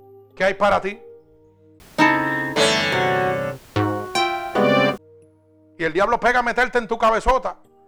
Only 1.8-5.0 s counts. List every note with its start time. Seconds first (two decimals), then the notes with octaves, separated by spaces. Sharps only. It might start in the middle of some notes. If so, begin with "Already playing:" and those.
1.98 C#3 C4 D#4 E4 A4
2.56 E2 G2 D3 A3 C#4 B4
2.92 C3 F#4
3.76 G#2 F#4
4.15 F4 E5 G5
4.55 G2 C#3 G#3 B3 C4 F#4 D5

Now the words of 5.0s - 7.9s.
Y el diablo pega a meterte en tu cabezota